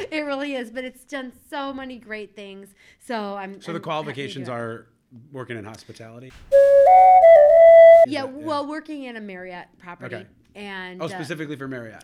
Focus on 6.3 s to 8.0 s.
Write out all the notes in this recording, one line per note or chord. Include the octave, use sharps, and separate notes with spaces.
C#5
F#5
E5
D5
E5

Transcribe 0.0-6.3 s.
It really is, but it's done so many great things. So I'm. So I'm the qualifications are working in hospitality.